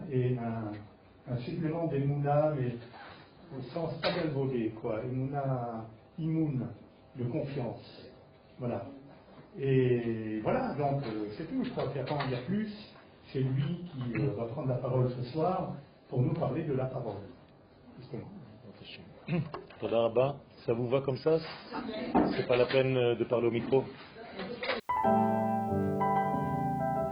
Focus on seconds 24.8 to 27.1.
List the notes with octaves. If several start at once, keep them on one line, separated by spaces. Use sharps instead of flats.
B5
A5
A2 G3 E5 G5
G2 D3 G3
G5 B5
G5 B5
E2 C#3 G3
E5 G5
G3 E5